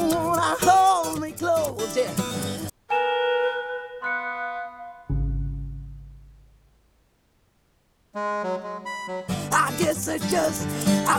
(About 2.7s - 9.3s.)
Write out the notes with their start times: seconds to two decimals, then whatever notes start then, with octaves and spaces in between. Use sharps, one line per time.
2.90 A#4 B4 G#5 E7
4.02 B3 F5 C6 F#6 C#7
5.09 G#1 C#3
8.15 G#3
8.43 F#3
8.63 G#3
8.85 B5
9.08 F#3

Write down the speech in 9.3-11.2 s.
I guess I just I